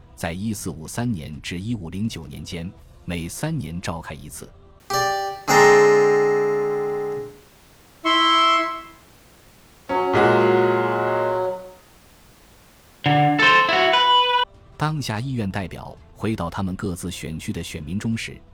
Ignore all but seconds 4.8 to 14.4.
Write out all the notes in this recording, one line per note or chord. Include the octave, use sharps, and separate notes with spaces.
G4 D5
D3 G#3 C4 G5 A5 A#5
E4 E5 C6 C#6
F#3 C#4
A#2 G#3 F#4
D3
A4 C5
E4 F#4
B4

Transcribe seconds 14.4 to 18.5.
当下议院代表回到他们各自选区的选民中时，